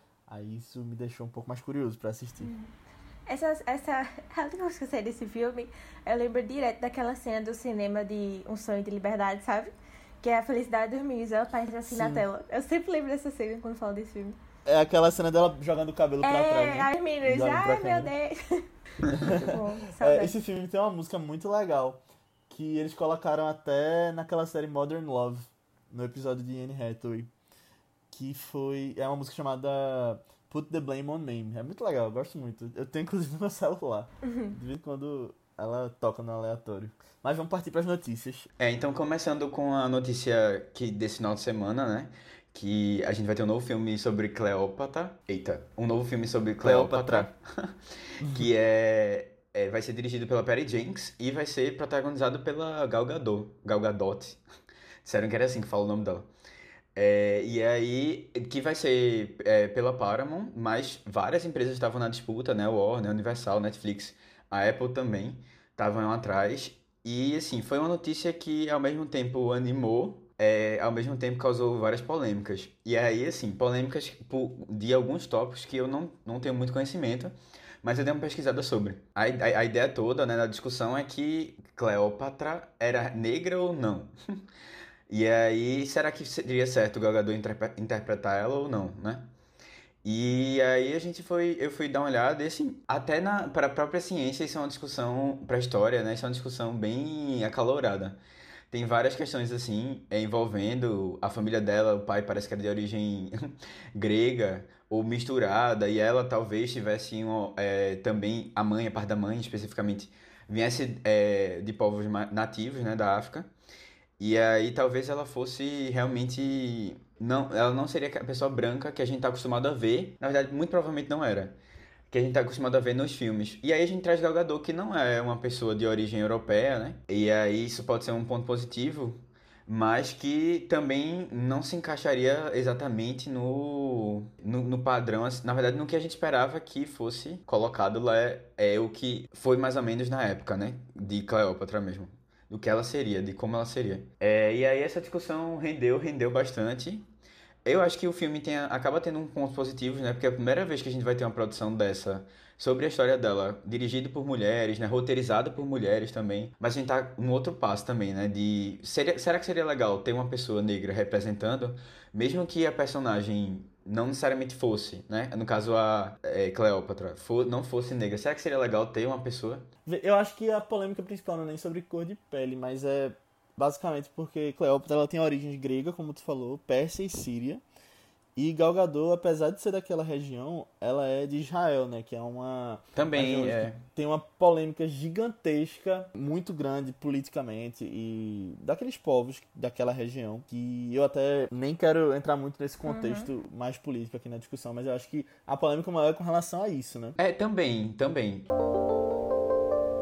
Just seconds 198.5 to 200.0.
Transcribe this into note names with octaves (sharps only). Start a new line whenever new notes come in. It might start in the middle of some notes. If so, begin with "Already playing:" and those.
Already playing: F2 A#3 D4 C5 D5 E5 F5 G5
A#4
G4
A4
A#4
C5
C5
D5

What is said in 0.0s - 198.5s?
Aí isso me deixou um pouco mais curioso pra assistir. Essa, essa, a última vez que eu saí desse filme, eu lembro direto daquela cena do cinema de Um Sonho de Liberdade, sabe? Que é a felicidade dos meninos, ela aparece assim na Sim. tela. Eu sempre lembro dessa cena quando falo desse filme. É aquela cena dela jogando o cabelo pra trás, É, né? Jogando pra ai meu câmera. Deus. Bom, É, esse filme tem uma música muito legal que eles colocaram até naquela série Modern Love, no episódio de Anne Hathaway, que foi é uma música chamada Put the Blame on Me. É muito legal, eu gosto muito. Eu tenho inclusive no meu celular. Uhum. De vez em quando ela toca no aleatório. Mas vamos partir para as notícias. É, então começando com a notícia que desse final de semana, né? Que a gente vai ter um novo filme sobre Cleópatra. Eita, um novo filme sobre Cleópatra. que é, é- vai ser dirigido pela Patty Jenks e vai ser protagonizado pela Gal Gadot. Gal Gadot. Disseram que era assim que fala o nome dela. É, e aí, que vai ser é, pela Paramount, mas várias empresas estavam na disputa, né? Warner, Universal, Netflix, a Apple também estavam atrás. E assim, foi uma notícia que ao mesmo tempo animou é, ao mesmo tempo causou várias polêmicas. E aí, assim, polêmicas de alguns tópicos que eu não, não tenho muito conhecimento, mas eu dei uma pesquisada sobre. A, a, a ideia toda né, da discussão é que Cleópatra era negra ou não. e aí, será que seria certo o Gal Gadot interpretar ela ou não, né? E aí a gente foi, eu fui dar uma olhada, e assim, até para a própria ciência isso é uma discussão, para a história, né, isso é uma discussão bem acalorada. Tem várias questões assim, é, envolvendo a família dela, o pai parece que era de origem grega ou misturada, e ela talvez tivesse um, é, também, a mãe, a parte da mãe especificamente, viesse é, de povos nativos, né, da África. E aí talvez ela fosse realmente. Não, ela não seria a pessoa branca que a gente tá acostumado a ver. Na verdade, muito provavelmente não era. Que a gente tá acostumado a ver nos filmes. E aí a gente traz Gal Gadot, que não é uma pessoa de origem europeia, né? E aí isso pode ser um ponto positivo, mas que também não se encaixaria exatamente no, no, no, padrão, assim, na verdade, no que a gente esperava que fosse colocado lá é, é o que foi mais ou menos na época, né? De Cleópatra mesmo do que ela seria, de como ela seria. É, e aí essa discussão rendeu, rendeu bastante. Eu acho que o filme tem, acaba tendo um pontos positivos, né? Porque é a primeira vez que a gente vai ter uma produção dessa sobre a história dela, dirigido por mulheres, né? Roteirizada por mulheres também. Mas a gente tá no outro passo também, né? De seria, será que seria legal ter uma pessoa negra representando, mesmo que a personagem não necessariamente fosse, né? No caso, a é, Cleópatra for, não fosse negra. Será que seria legal ter uma pessoa? Eu acho que a polêmica principal não é nem sobre cor de pele, mas é basicamente porque Cleópatra ela tem origens grega, como tu falou, Pérsia e Síria. E Galgador, apesar de ser daquela região, ela é de Israel, né? Que é uma. Também é. Tem uma polêmica gigantesca, muito grande politicamente, e daqueles povos daquela região, que eu até nem quero entrar muito nesse contexto uhum. mais político aqui na discussão, mas eu acho que a polêmica maior é com relação a isso, né? É, também, também.